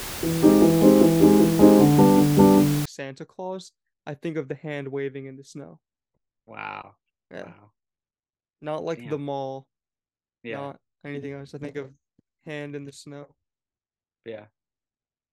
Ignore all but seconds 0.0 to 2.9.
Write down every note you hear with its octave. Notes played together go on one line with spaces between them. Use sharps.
E3
G#3 C4 D#4 G4
E3
G#3 C4 D#4 G4
E3
G#3 C4 D#4 G4
E3
G#3 C4 D#4 G4
D3
G3 B3 D4
D3
G3 B3 D4
D3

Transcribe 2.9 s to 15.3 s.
Santa Claus, I think of the hand waving in the snow. wow. Yeah, Wow. not like the Damn. mall, Yeah. not anything else. I think of hand in the snow. Yeah.